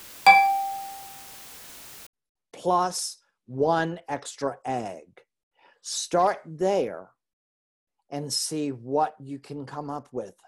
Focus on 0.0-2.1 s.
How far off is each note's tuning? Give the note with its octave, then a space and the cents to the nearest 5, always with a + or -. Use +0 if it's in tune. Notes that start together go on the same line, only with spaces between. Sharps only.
G5 +5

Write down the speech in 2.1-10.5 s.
plus one extra egg. Start there and see what you can come up with.